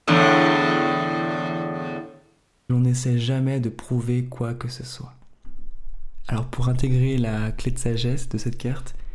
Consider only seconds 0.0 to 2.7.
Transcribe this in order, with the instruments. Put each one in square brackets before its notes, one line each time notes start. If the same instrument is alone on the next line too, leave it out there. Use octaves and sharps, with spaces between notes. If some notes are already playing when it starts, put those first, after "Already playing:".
[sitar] E2 A2 D3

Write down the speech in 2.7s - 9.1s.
l'on n'essaie jamais de prouver quoi que ce soit. Alors pour intégrer la clé de sagesse de cette carte,